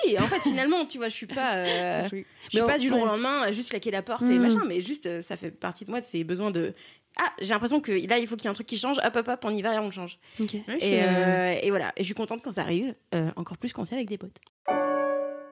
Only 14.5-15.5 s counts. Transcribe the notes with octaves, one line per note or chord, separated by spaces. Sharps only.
D4 C#5 D5 F#5